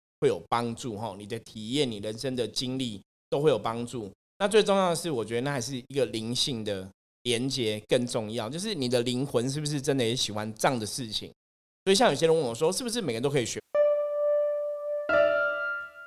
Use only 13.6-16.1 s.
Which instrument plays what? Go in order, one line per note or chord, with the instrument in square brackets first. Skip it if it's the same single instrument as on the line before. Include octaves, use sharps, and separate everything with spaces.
[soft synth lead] D5
[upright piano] D5 E5 [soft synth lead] F6